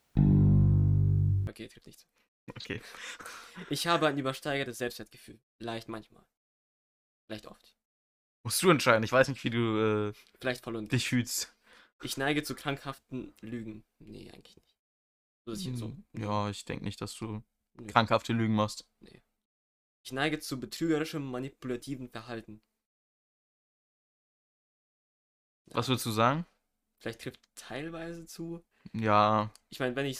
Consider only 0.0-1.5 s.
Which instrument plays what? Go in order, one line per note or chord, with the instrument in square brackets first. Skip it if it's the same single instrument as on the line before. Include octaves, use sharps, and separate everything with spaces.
[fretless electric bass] G1